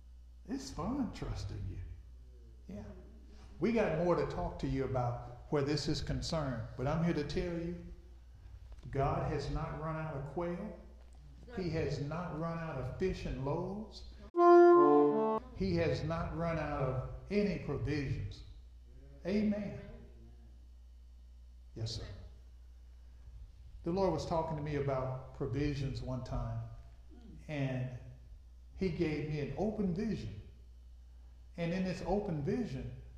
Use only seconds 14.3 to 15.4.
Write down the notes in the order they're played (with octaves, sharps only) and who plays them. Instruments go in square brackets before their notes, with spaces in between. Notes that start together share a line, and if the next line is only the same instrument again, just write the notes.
[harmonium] F4
D3
A3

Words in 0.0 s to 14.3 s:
It's fun trusting you. Yeah. We got more to talk to you about where this is concerned, but I'm here to tell you God has not run out of quail. He has not run out of fish and loaves.